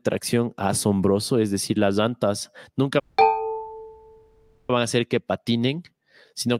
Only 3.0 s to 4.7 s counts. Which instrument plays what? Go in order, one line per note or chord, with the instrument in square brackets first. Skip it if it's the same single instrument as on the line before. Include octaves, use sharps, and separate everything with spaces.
[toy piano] A4 A5 [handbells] G5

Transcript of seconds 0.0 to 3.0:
tracción asombroso, es decir, las llantas nunca